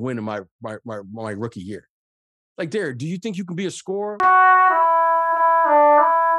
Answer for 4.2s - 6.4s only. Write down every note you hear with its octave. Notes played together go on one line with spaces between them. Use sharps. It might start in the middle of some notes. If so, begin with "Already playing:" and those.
Already playing: F#4
E4
E4
D4
E4